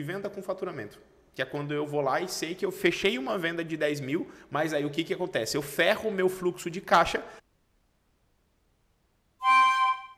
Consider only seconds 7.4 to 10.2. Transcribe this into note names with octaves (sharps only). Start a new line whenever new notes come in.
G5 C6